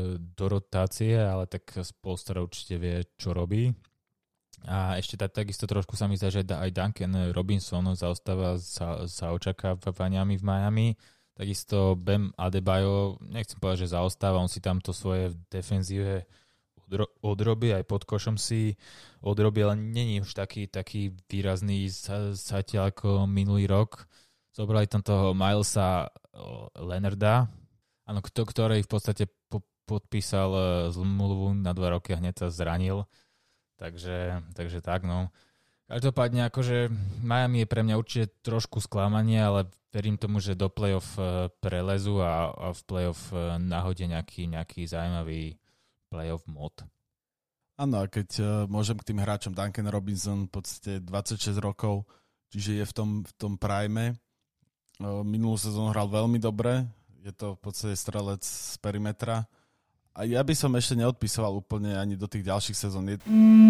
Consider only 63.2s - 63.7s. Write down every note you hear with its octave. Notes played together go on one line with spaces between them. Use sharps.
A3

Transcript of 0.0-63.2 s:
do rotácie, ale tak Spolstar určite vie, čo robí. A ešte tak, takisto trošku sa mi zdá, že aj Duncan Robinson zaostáva za, za očakávaniami v Miami. Takisto Bem Adebayo, nechcem povedať, že zaostáva, on si tam to svoje v defenzíve odrobí, aj pod košom si odrobí, ale není už taký, taký výrazný zatiaľ ako minulý rok. Zobrali tam toho Milesa Leonarda, áno, ktorý v podstate po, podpísal e, zmluvu na dva roky a hneď sa zranil. Takže, takže tak, no. Každopádne, akože Miami je pre mňa určite trošku sklamanie, ale verím tomu, že do playoff e, prelezu a, a v playoff e, nahodia nejaký, nejaký zaujímavý playoff mod. Áno, a keď uh, môžem k tým hráčom Duncan Robinson v podstate 26 rokov, čiže je v tom, v tom prime. Uh, minulú sezónu hral veľmi dobre, je to v podstate strelec z perimetra. A ja by som ešte neodpisoval úplne ani do tých ďalších sezón.